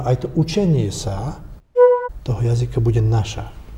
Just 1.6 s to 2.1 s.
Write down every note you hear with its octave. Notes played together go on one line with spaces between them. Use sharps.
B4